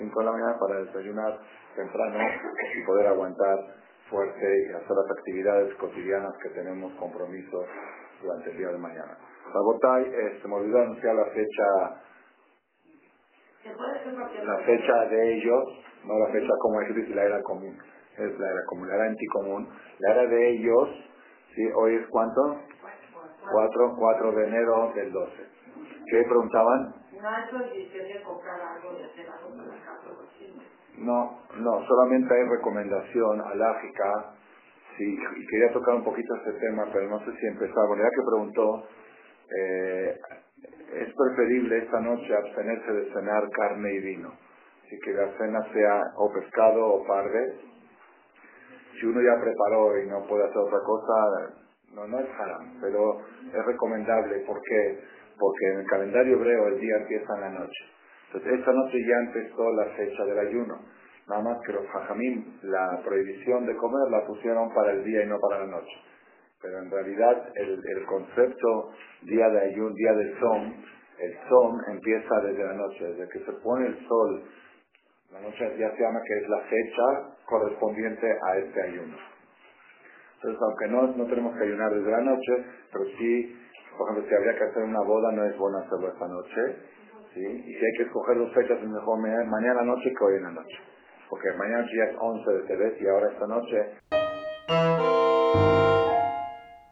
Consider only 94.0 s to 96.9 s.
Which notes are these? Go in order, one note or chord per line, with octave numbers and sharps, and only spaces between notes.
D#5
E3 F7
C4 E4 A#4
G#1
F5 G#5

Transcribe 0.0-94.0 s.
5 de la mañana para desayunar temprano y poder aguantar fuerte y hacer las actividades cotidianas que tenemos compromisos durante el día de mañana. Sabotay, eh, se me olvidó anunciar la fecha la fecha de ellos, no la fecha como es la era común, es la era común, la era anticomún, la era de ellos, ¿sí? hoy es cuánto? 4, 4 de enero del 12. ¿Qué preguntaban? No, no, solamente hay recomendación alágica, sí, y quería tocar un poquito este tema, pero no sé si empezar. Bueno, ya que preguntó, eh, es preferible esta noche abstenerse de cenar carne y vino. Así que la cena sea o pescado o parve. Si uno ya preparó y no puede hacer otra cosa, no, no es haram, pero es recomendable. ¿Por qué? Porque en el calendario hebreo el día empieza en la noche. Entonces, esta noche ya empezó la fecha del ayuno. Nada más que los hajamim, la prohibición de comer la pusieron para el día y no para la noche. Pero en realidad el, el concepto día de ayuno, día del son, el son empieza desde la noche, desde que se pone el sol. La noche ya se llama que es la fecha correspondiente a este ayuno. Entonces, aunque no, no tenemos que ayunar desde la noche, pero sí, por ejemplo, si habría que hacer una boda, no es bueno hacerlo esta noche. ¿Sí? Y si hay que escoger dos fechas, es mejor mañana noche que hoy en la noche. Porque mañana ya es 11 de Tebet y ahora esta noche